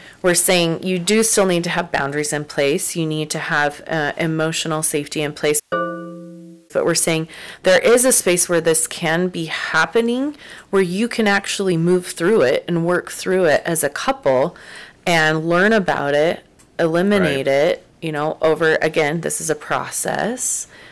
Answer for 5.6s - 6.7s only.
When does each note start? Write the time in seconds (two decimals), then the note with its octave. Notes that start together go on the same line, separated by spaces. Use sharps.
5.72 F3 E4 G#4 C5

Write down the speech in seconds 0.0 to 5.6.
We're saying you do still need to have boundaries in place. You need to have uh, emotional safety in place.